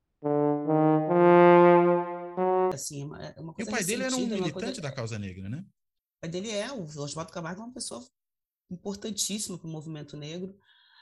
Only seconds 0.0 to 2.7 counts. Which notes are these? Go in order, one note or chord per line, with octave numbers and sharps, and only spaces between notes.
D3
D#3
F3
F#3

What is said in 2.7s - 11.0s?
Assim, uma, uma e o pai dele era um militante coisa... da causa negra, né? O pai dele é, o Oswaldo Camargo é uma pessoa importantíssima para o movimento negro.